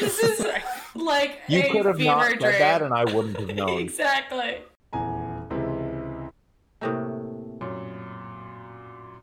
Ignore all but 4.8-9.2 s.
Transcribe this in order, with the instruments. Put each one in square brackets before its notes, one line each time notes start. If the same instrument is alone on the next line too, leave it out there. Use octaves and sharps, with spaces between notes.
[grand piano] D#1 E2 G#5 A#5
C#2 C3 E3 G#3 C4
[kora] A2 C3 A3 [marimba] A#3 A#4 D#6
[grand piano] F#2 A#2 [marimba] C#5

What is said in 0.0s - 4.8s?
This is like You a could have fever not said dream. that, and I wouldn't have known. exactly.